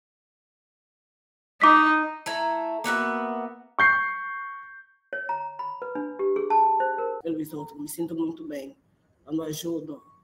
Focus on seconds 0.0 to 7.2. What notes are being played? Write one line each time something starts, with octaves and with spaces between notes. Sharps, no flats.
D#4 D6 B6
A3 E4 A#5
A#3 B3 F#4 E5
C#6 G6 C7
C#5
A#5
B5
B4
D4
G4
G#4
A5
C5
A#4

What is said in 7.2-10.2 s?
pelos outros, me sinto muito bem. Quando ajudo